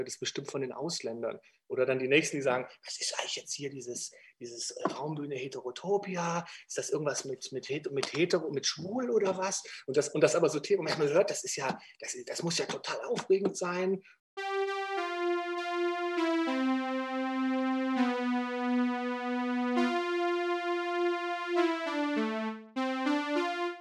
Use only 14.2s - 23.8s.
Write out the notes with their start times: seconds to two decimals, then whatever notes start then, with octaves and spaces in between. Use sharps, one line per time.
14.37 G4
14.67 G4
14.97 F4
15.57 F4
16.17 E4
16.47 C4
17.96 B3
19.76 F4
21.56 E4
21.86 D4
22.16 A3
22.76 C4
23.05 D4
23.35 F4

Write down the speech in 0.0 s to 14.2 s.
Das ist bestimmt von den Ausländern. Oder dann die Nächsten, die sagen, was ist eigentlich jetzt hier dieses, dieses Raumbühne Heterotopia? Ist das irgendwas mit, mit, mit Hetero, mit Schwul oder was? Und das, und das aber so Thema, man hört, das ist ja, das, das muss ja total aufregend sein.